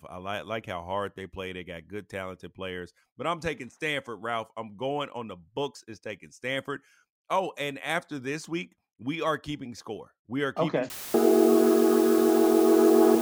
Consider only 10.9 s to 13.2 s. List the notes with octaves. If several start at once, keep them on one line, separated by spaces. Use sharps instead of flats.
A#3 E4 F#4 G#4